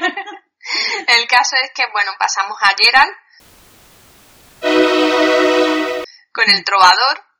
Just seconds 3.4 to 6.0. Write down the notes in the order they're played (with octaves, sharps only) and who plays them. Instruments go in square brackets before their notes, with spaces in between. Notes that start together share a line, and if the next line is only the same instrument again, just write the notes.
[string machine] D#4 F#4 B4 D#5 E5